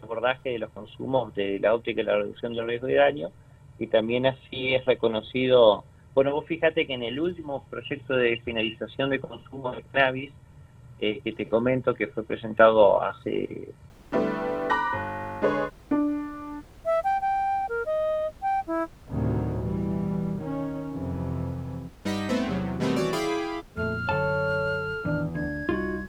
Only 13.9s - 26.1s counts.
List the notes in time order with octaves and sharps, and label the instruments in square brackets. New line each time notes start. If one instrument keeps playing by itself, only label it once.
[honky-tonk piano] D3 G3 A3 B3 E4
A#5 B5 D6 F#6 A#6
G1
D3 G#3 G#4 B4 C#5
[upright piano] D4
[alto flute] E5
G5
G5
A#4
D#5
G5
E4
[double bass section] D2 A2 C3 D#3 F#3
B2 E3 G3
D#3 C#4
F2 C3 E3
[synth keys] G2 G3 D#4 D#5 F#5 B6
A3 B3 C4
E2 C3 F#3
B2 D#3 G3 A3 B3 C4
E3 F#4 C#5 D5
E4 G#4 F5 G5 B5 D6
[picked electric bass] F2 A#2 [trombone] A3 [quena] F6
[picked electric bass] F#2 D3 [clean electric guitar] A4 A5 [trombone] C#5
[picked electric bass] A1 D#3 [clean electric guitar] E2 [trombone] D4
[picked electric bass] D2 [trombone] D4 [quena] G#6
[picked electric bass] C2 G3 [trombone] D#4 [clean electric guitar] F4 F#4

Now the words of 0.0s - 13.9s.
abordaje de los consumos de la óptica y la reducción del riesgo de daño, y también así es reconocido, bueno, vos fíjate que en el último proyecto de finalización de consumo de cannabis, eh, que te comento que fue presentado hace